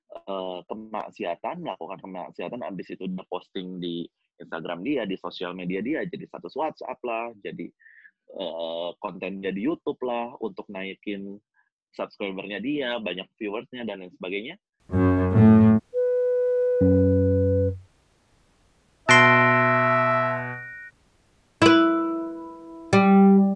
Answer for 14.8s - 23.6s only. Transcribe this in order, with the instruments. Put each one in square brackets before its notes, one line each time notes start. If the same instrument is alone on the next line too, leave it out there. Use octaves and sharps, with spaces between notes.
[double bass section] F#2
A2
[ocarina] B4
[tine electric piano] F#2
[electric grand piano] B2 [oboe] E5 [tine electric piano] A5 C6 [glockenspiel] F#6 A#6 D7
[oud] E4 B4
G3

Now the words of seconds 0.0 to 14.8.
uh, kemaksiatan, melakukan kemaksiatan, habis itu udah posting di Instagram dia, di sosial media dia, jadi status WhatsApp lah, jadi uh, konten jadi YouTube lah untuk naikin subscribernya dia, banyak viewersnya dan lain sebagainya.